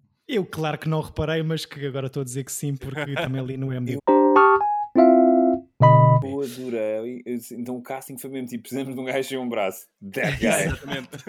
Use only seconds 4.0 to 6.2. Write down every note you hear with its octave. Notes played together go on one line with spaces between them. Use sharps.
D4 G4 C5 A#5
G4 A5 C#6 D#6 F6
G#5
C4 E4 F4 E5 F5
B2 D3 D#5 B5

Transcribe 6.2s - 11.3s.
Eu adorei. Então o casting foi mesmo tipo: precisamos de um gajo sem um braço. That guy. Exatamente.